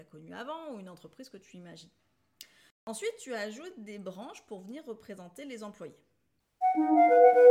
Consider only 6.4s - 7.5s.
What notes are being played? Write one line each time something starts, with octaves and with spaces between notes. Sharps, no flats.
F#5
D#4
F5
B4
F#5
B4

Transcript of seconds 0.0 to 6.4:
as connue avant ou une entreprise que tu imagines. Ensuite, tu ajoutes des branches pour venir représenter les employés.